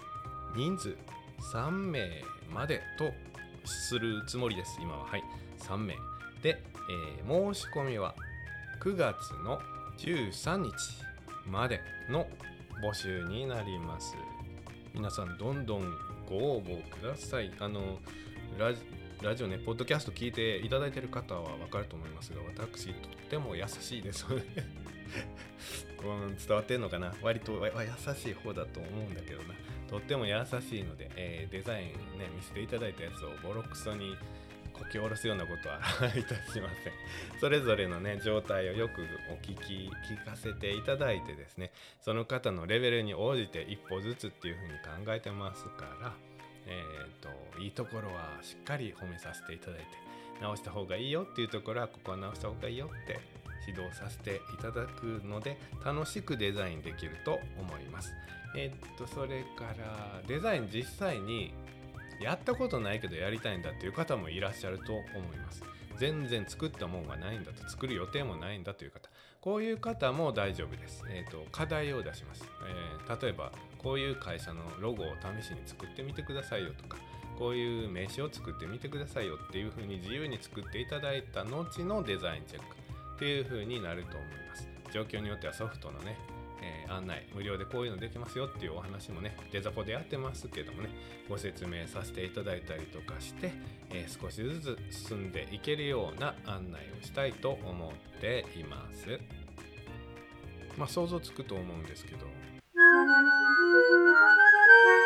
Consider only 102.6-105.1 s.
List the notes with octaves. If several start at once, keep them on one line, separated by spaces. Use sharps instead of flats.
F4 G#6
C#4 G6
C#4 F#6
C#4 F#6
G#4
F4
B4
F4
D#4 F#6
F6
G#4
F#6
G#4 G6
G#6
G#4 G6
G#6
A#4 G6
F#4